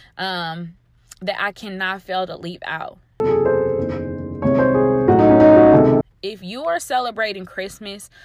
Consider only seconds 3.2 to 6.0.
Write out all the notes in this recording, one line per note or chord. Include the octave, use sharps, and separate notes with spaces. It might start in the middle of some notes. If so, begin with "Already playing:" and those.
Already playing: F#1 E2 C3 F#3 A4
G#4
C5
F#1 E2 D#3
C2 C3 D#3 G#3 C#5
C5
G#4
A1 A2 F#3 F#4
D#4
C#4
D#4
F#4
C#2 C3 D#3 A4